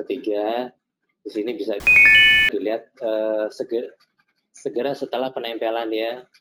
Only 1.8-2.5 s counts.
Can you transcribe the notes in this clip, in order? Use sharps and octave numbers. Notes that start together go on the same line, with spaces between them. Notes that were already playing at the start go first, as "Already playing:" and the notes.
D#7
C#7
A6
F#7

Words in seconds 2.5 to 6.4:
dilihat eh, segera, segera setelah penempelan ya,